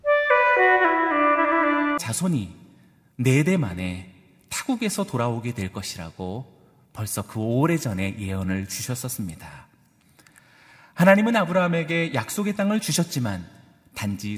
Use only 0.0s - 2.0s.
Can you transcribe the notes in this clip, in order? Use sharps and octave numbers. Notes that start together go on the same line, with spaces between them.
D5
B4
F#4
F#4
E4
D4
E4
D4
E4
D4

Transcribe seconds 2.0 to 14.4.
자손이 네대 만에 타국에서 돌아오게 될 것이라고 벌써 그 오래전에 예언을 주셨었습니다. 하나님은 아브라함에게 약속의 땅을 주셨지만 단지